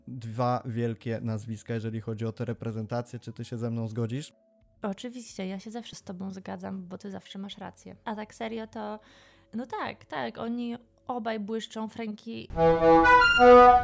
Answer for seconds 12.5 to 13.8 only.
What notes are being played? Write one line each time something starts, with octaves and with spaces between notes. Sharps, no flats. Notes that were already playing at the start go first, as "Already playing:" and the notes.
E3
E3
B4
F6
B3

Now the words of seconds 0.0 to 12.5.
dwa wielkie nazwiska, jeżeli chodzi o tę reprezentację. Czy ty się ze mną zgodzisz? Oczywiście, ja się zawsze z tobą zgadzam, bo ty zawsze masz rację. A tak serio to, no tak, tak, oni obaj błyszczą. Franki